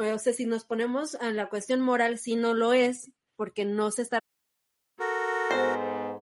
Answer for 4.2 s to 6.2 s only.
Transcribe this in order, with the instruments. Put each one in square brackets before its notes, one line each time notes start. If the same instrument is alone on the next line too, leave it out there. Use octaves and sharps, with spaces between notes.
[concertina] F#4 A#4 [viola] A4
[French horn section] G#2 B3 [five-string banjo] C5